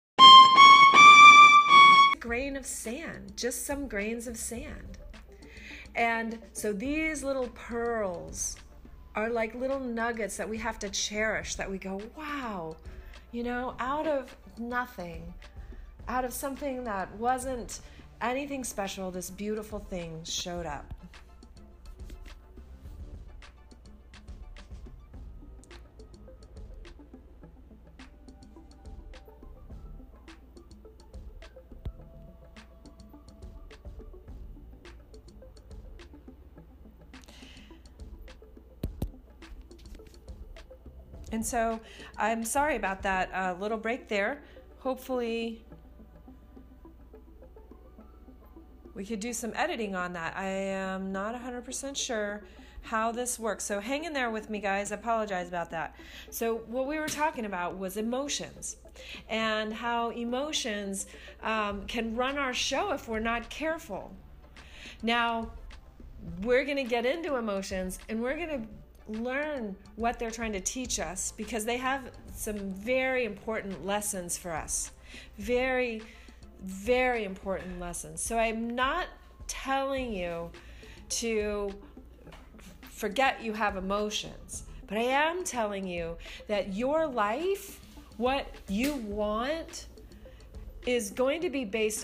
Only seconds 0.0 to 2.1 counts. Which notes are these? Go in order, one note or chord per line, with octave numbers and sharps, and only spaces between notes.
C6
C#6
D6
C#6